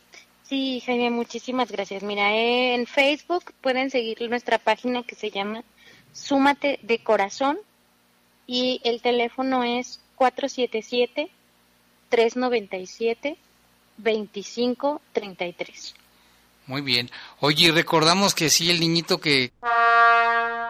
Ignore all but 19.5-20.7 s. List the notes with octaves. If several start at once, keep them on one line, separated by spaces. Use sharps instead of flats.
A#3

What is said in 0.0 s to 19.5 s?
Sí, Jaime, muchísimas gracias. Mira, en Facebook pueden seguir nuestra página que se llama Súmate de Corazón y el teléfono es 477 397 2533. Muy bien. Oye, recordamos que sí, el niñito que